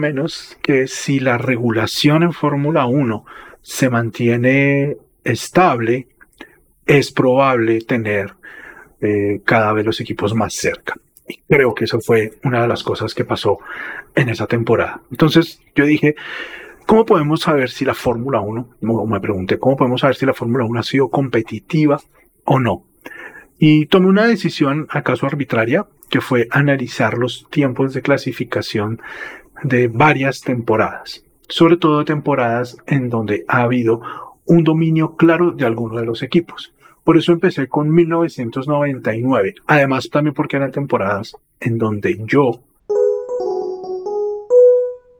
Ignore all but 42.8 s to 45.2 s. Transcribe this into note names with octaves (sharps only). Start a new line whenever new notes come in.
G#4
B4
B4
F#4
G#4
F#4
F#4
F#4
G#4
B4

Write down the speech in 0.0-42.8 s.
menos que si la regulación en Fórmula 1 se mantiene estable, es probable tener eh, cada vez los equipos más cerca. Creo que eso fue una de las cosas que pasó en esa temporada. Entonces yo dije, ¿Cómo podemos saber si la Fórmula 1, me pregunté, cómo podemos saber si la Fórmula 1 ha sido competitiva o no? Y tomé una decisión acaso arbitraria, que fue analizar los tiempos de clasificación de varias temporadas, sobre todo temporadas en donde ha habido un dominio claro de alguno de los equipos. Por eso empecé con 1999. Además, también porque eran temporadas en donde yo